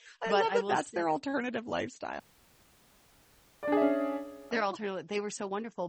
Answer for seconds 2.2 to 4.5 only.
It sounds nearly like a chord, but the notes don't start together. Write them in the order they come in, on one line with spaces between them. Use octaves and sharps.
D5 D4 G#4 E5 C#4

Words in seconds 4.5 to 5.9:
Their alternative. They were so wonderful.